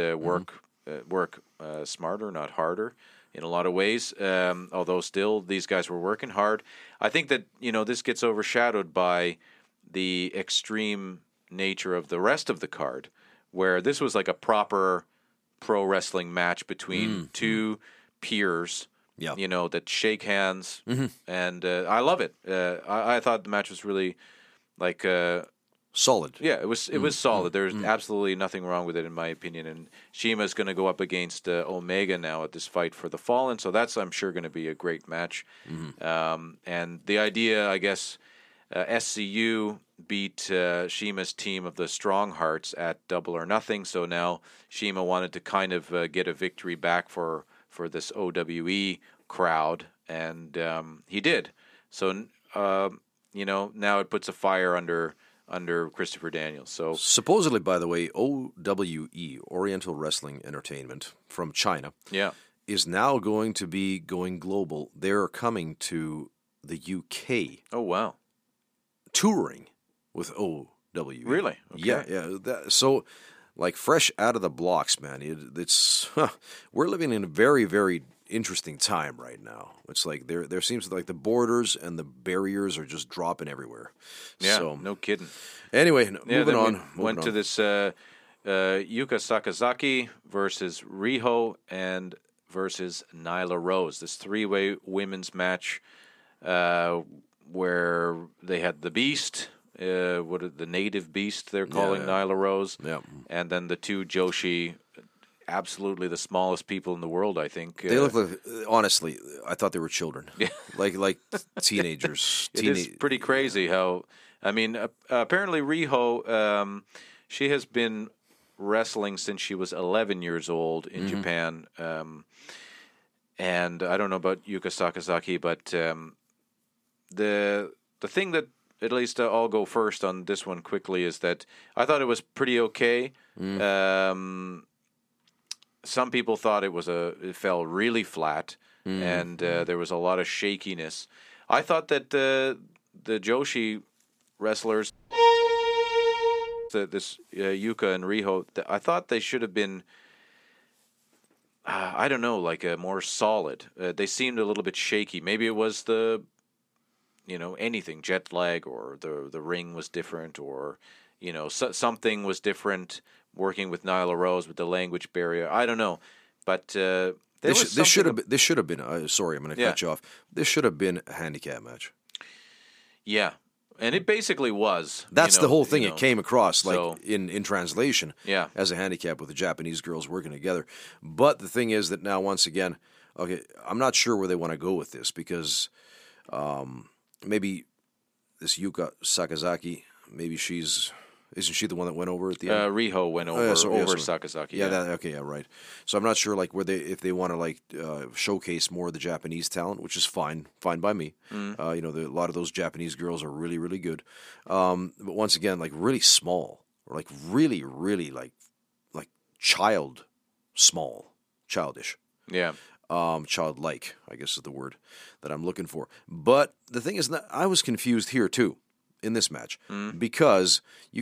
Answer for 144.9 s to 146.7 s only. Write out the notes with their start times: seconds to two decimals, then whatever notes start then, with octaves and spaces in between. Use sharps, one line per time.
145.14 A#4
145.47 A#4